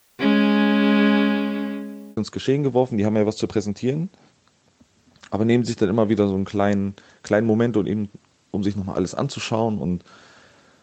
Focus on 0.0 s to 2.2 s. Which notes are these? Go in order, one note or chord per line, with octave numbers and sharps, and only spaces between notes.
G#3 C#4